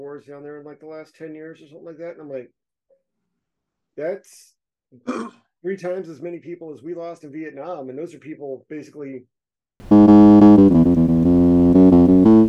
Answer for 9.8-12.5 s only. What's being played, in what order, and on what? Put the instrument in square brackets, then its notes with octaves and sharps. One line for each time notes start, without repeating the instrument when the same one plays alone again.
[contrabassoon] G#2
G#2
G#2
G2
F2
E2
F2
E2
E2
F2
F#2
F2
F#2
A2